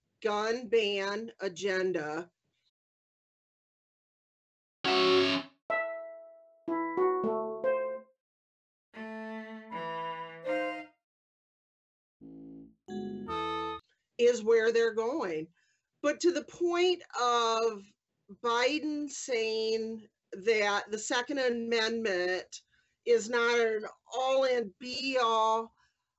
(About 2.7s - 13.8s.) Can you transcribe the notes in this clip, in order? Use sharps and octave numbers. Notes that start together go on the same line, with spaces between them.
C#4 F#4 E5
E5
E4
F#4
A3
C5
A3
E3 B5
D#4 C5 F5
A1
G1 G#3 F#4
E2 E3 A4 D#6